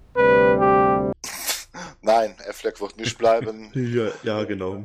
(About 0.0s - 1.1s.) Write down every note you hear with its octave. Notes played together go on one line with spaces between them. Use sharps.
D2 C3 G3 C4 B4
G4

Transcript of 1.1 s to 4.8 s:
Nein, Affleck wird nicht bleiben. Ja, ja, genau.